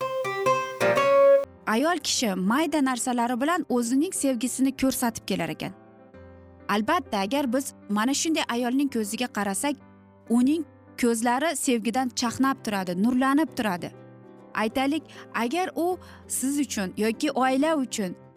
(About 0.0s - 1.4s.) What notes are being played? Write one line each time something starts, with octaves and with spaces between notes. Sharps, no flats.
C5
G4
C5
A#2 F3 G3
C#4 C#5